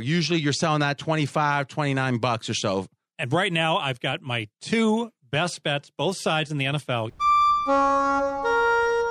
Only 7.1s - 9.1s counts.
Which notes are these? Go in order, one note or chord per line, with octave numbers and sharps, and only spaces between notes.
D6
C#4
A#4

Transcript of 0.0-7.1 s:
Usually you're selling that 25, 29 bucks or so. And right now I've got my two best bets, both sides in the NFL.